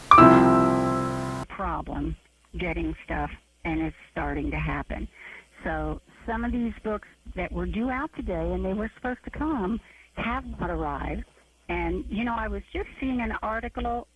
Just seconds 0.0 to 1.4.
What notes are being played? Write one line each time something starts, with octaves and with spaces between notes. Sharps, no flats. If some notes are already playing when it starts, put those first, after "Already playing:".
D6
C2 C3 F3 C4 E4 E6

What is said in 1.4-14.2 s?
problem getting stuff, and it's starting to happen. So some of these books that were due out today, and they were supposed to come, have not arrived. And you know, I was just seeing an article